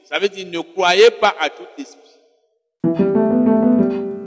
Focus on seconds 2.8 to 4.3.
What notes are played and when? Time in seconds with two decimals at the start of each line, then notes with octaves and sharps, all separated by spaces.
2.84 E3
2.99 G3
3.15 A3
3.30 B3
3.46 A3
3.62 B3
3.79 G3